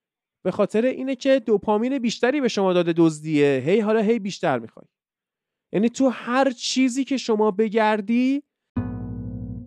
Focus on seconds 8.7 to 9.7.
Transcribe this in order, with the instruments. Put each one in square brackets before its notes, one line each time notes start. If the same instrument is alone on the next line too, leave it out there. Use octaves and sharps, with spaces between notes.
[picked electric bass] A#1 G#2 B3